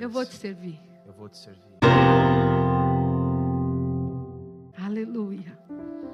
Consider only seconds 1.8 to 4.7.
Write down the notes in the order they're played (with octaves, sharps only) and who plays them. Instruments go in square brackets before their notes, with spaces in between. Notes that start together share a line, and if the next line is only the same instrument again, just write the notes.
[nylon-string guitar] F2 C3 B3 A#4 C5